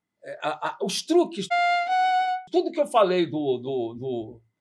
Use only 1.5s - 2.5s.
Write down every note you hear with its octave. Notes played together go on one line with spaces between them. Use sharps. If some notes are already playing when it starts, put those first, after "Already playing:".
Already playing: F5
F#5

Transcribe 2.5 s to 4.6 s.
tudo que eu falei do, do, do,